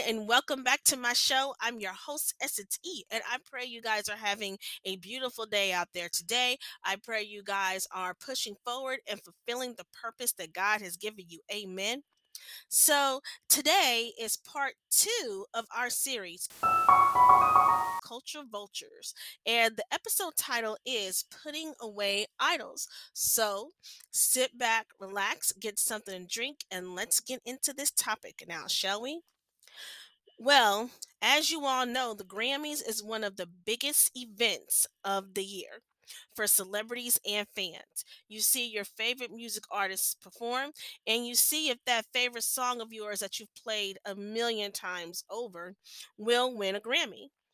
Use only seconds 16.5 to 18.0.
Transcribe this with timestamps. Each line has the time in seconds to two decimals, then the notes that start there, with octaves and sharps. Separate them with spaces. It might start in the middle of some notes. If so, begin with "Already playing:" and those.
16.63 E6
16.89 C#6
17.15 B5
17.29 C#6
17.41 D#6
17.56 C#6
17.68 A#5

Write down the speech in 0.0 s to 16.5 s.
and welcome back to my show. I'm your host, Essence E, and I pray you guys are having a beautiful day out there today. I pray you guys are pushing forward and fulfilling the purpose that God has given you. Amen. So, today is part two of our series,